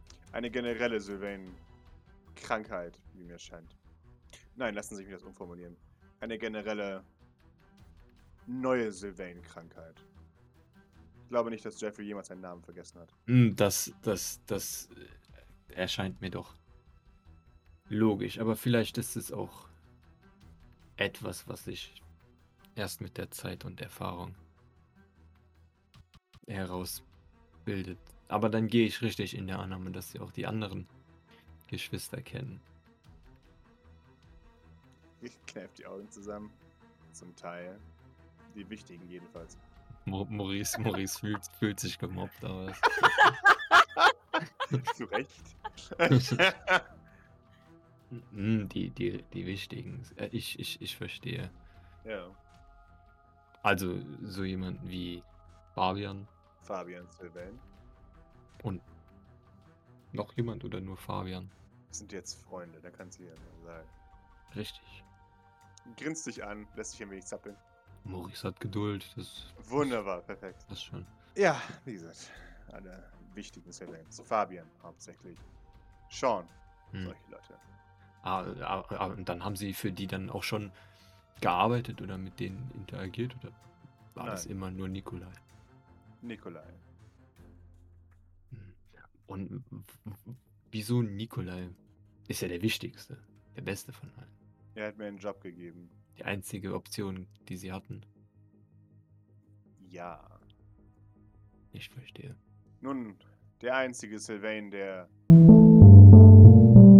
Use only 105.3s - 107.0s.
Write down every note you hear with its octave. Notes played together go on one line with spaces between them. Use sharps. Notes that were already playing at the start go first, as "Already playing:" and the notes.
Already playing: E3
A3
G2
A3
A#2
G3